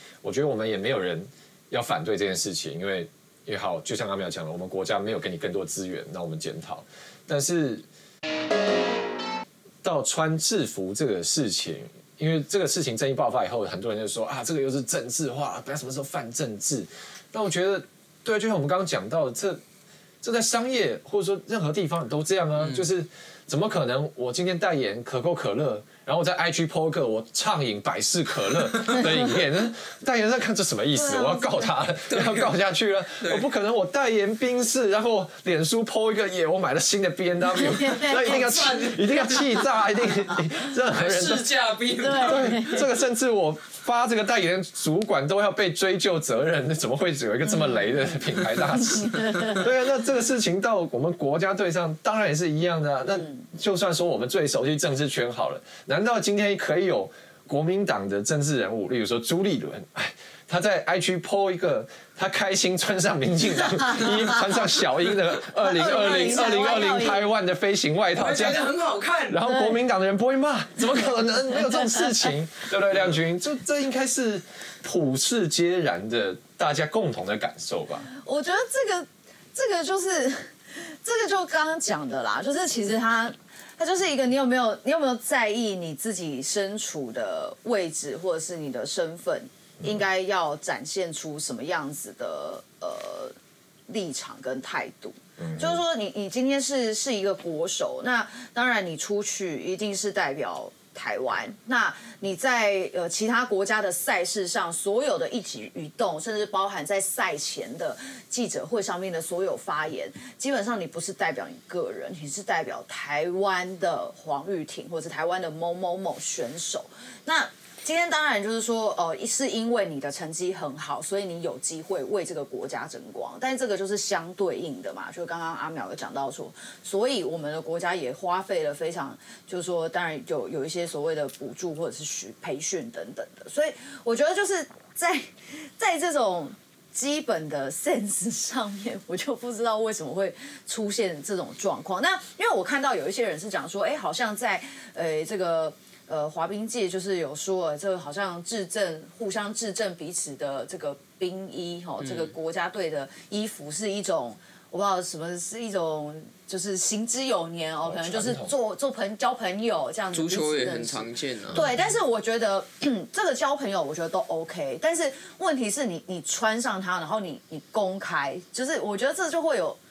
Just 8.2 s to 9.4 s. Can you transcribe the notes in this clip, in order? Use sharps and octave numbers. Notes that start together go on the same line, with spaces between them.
A#2 D#3
G3 F4 G#4 C#5 D#5 E5
B1 C4 G#4
A#3
A4